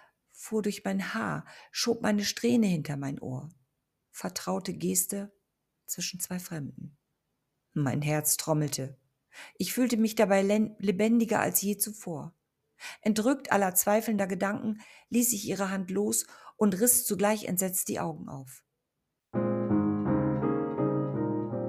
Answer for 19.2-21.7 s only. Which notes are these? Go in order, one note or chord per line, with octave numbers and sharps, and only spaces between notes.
A#2 G#3 C4
G#2 D#3 G#3
D#2 C#3 G#3 C4 D#4
D#3 A#3 C#4 G#4
C#3 G3 C4 D#4 G#4
A#2 G#3 D#4 A#4
A#2 G3 C4 G4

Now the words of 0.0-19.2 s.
fuhr durch mein Haar, schob meine Strähne hinter mein Ohr. Vertraute Geste, zwischen zwei Fremden. Mein Herz trommelte. Ich fühlte mich dabei lebendiger als je zuvor. Entrückt aller zweifelnder Gedanken ließ ich ihre Hand los und riss zugleich entsetzt die Augen auf.